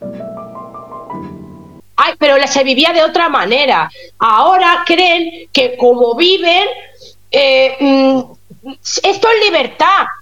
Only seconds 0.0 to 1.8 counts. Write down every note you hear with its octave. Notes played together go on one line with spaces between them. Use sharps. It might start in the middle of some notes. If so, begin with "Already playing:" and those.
C2 B2 F#3 A3 D5
E5
D6
C6
D6
C6
F#1 E2 D3 G3 B5